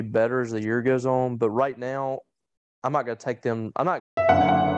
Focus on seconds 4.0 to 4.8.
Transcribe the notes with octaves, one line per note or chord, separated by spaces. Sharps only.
E5
F#1 F#2 D3 F#5
F#5